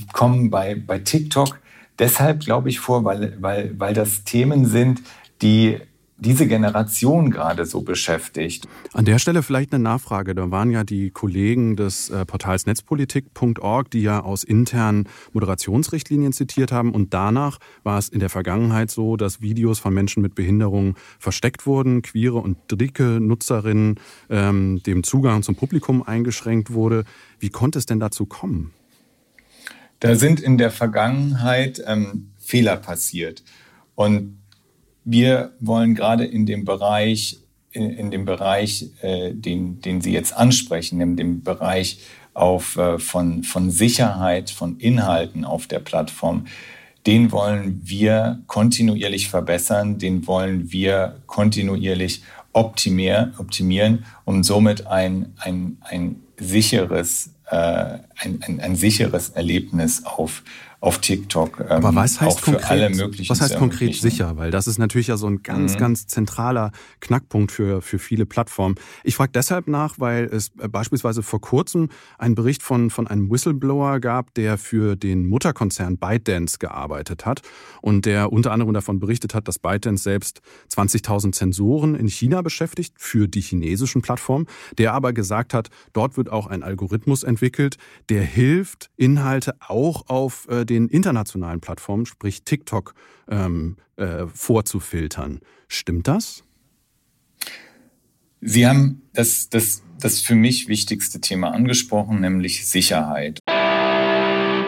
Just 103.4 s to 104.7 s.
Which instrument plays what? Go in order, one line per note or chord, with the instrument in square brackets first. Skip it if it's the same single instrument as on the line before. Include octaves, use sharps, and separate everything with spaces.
[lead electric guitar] G3 E4